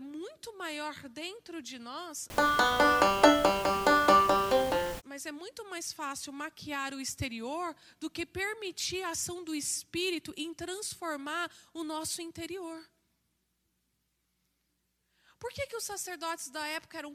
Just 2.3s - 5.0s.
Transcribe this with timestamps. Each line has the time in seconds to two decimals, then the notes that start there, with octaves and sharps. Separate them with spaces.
2.38 D4
2.59 B3
2.80 D4
3.02 G3
3.23 D4 E5
3.45 G3
3.65 G3
3.87 D4
4.08 G3 D5
4.29 G3
4.51 C4
4.72 F3